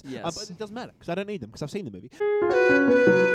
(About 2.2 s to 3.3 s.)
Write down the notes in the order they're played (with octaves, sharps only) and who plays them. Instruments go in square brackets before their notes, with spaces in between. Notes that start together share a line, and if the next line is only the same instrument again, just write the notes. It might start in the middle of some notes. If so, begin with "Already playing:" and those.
Already playing: [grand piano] G#4
F4
[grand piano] F#4 [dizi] B4 C#5
[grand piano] C#4
[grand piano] B3 [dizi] B4
[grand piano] F#3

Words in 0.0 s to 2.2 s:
Uh, Yes. but it doesn't matter because I don't need them because I've seen the movie.